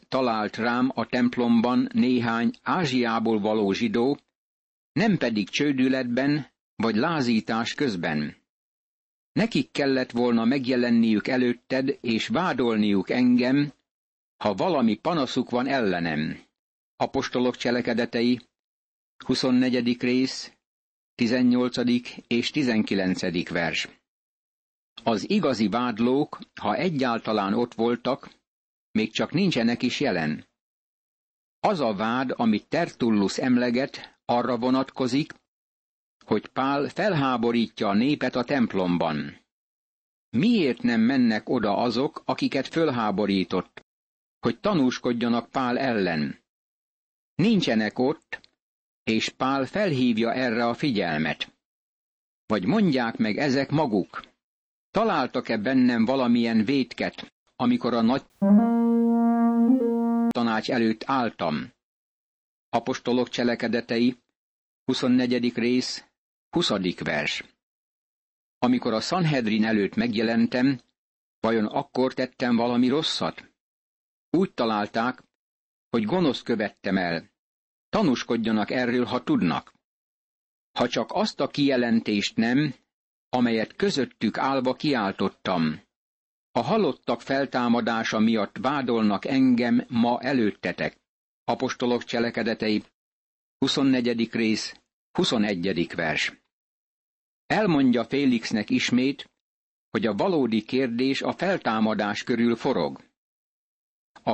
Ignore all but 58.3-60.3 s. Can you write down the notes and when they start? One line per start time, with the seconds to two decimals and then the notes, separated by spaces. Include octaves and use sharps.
58.42 G3
58.49 G#3
58.58 A#3
59.68 C4
59.80 A#3